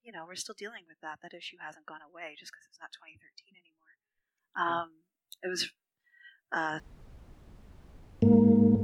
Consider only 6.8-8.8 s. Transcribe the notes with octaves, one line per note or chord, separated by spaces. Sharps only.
G#2 A#3